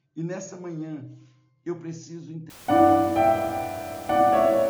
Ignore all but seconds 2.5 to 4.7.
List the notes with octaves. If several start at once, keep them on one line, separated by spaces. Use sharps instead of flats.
G2 E3 D5 F#5
E5 G5
D5 F#5
C#5 E5